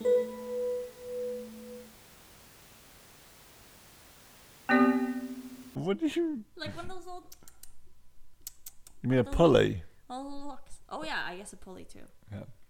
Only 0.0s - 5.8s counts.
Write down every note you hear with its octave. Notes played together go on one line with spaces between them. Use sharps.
A3 B4
B3 C4 G4 D5